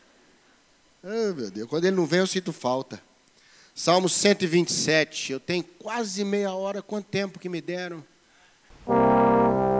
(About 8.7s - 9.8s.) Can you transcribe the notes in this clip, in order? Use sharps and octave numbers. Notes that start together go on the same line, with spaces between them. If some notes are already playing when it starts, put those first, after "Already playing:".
C2 C3 G3 A#3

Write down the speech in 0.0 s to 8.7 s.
Oh, meu Deus, quando ele não vem eu sinto falta. Salmo 127. Eu tenho quase meia hora. Quanto tempo que me deram?